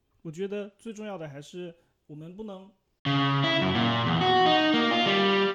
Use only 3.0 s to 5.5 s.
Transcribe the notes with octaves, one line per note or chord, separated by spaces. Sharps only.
C#3
E4
F#2
A#2
E2
F#4
D#4
A#3
F4
G3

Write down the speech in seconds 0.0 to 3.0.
我觉得最重要的还是我们不能